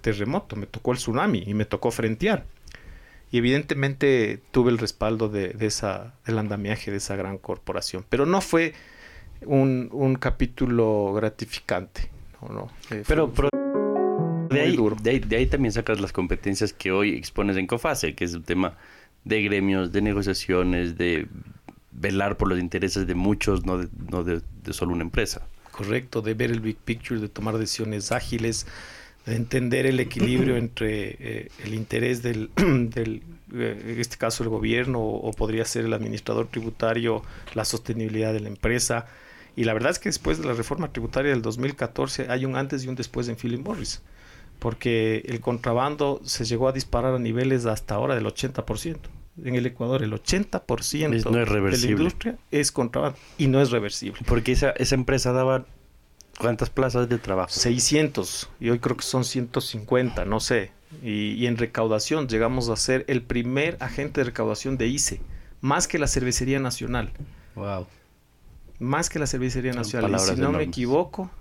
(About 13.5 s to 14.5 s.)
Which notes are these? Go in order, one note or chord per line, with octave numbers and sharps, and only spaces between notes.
C#4
G#3
F#4
E3